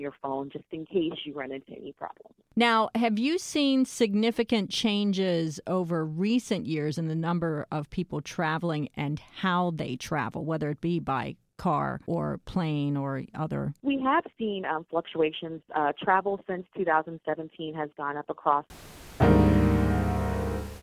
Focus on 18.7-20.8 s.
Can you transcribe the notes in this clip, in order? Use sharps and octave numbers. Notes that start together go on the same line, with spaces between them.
D2 G#2 D#3 G3 A#3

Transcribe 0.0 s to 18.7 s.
your phone just in case you run into any problems. Now, have you seen significant changes over recent years in the number of people traveling and how they travel, whether it be by car or plane or other? We have seen um, fluctuations. Uh, travel since 2017 has gone up across